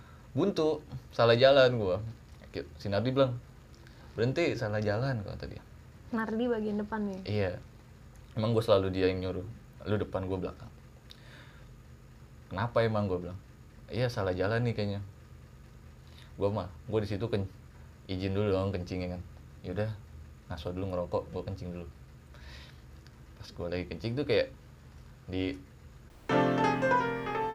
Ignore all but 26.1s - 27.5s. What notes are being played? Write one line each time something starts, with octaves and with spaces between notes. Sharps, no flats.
C3 F3 A3 D4 A4
A4
G#4
C5
B4
A#4
G#4
A4